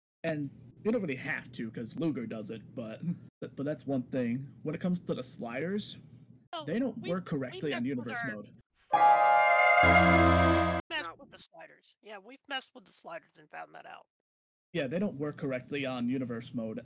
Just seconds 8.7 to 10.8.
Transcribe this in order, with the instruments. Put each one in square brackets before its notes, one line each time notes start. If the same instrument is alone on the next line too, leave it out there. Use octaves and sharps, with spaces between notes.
[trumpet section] C5 D5 D#5 [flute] F5 [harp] G#5 D6 B6
[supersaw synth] F2 E4 G#6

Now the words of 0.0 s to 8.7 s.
And you don't really have to because Luger does it, but but that's one thing. When it comes to the sliders, No, they don't we- work correctly on universe our- mode.